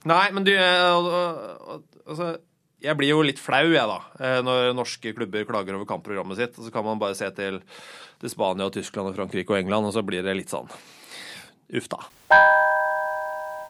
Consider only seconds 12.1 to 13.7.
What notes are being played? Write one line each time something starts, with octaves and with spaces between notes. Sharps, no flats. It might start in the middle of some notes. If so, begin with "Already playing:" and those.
D#5 G5 A#5 B5 G6 G#6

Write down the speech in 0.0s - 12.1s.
Nei, men du eh, al- al- Altså, jeg blir jo litt flau, jeg, da, eh, når norske klubber klager over kampprogrammet sitt. Så kan man bare se til, til Spania, og Tyskland, og Frankrike og England, og så blir det litt sånn Uff da.